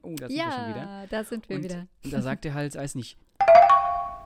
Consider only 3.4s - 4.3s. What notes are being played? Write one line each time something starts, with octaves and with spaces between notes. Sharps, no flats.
G5
E5
F5
G5
C#6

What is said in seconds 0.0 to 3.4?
Oh, da sind ja, wir schon wieder. Ja, da sind wir und, wieder. Und da sagt er halt, weiß nicht,